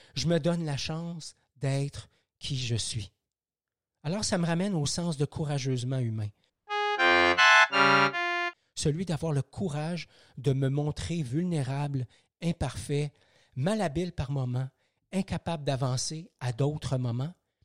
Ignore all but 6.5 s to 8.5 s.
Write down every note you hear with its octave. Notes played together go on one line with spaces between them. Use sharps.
G#4
F2 C4 F4 G5
E5 F#5 G#5 A5 C6 F#6
C#3 G3 F6
F4